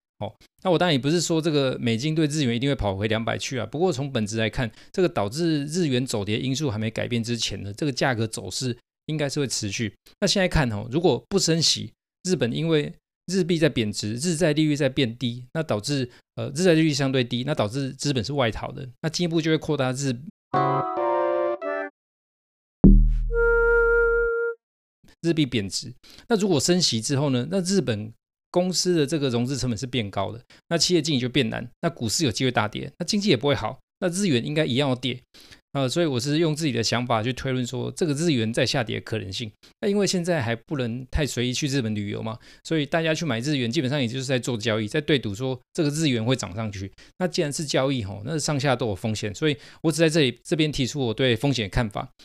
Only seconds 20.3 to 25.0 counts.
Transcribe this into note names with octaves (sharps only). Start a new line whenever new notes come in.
C#3 E4 F#4 G4 C5 B5 D#6 E6
F4 C5 D5 A#5
D4 G4 E5
D#1
A#4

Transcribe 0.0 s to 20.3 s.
哦，那我当然也不是说这个美金对日元一定会跑回两百去啊。不过从本质来看，这个导致日元走跌因素还没改变之前呢，这个价格走势应该是会持续。那现在看哦，如果不升息，日本因为日币在贬值，日债利率在变低，那导致呃日债利率相对低，那导致资本是外逃的，那进一步就会扩大日